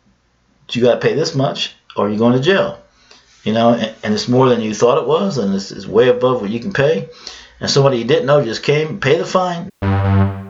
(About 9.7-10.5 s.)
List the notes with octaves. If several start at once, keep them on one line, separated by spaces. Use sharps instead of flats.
G2
G2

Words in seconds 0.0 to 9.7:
you got to pay this much or you're going to jail. You know, and, and, it's more than you thought it was, and it's, it's way above what you can pay. And somebody you didn't know just came, pay the fine.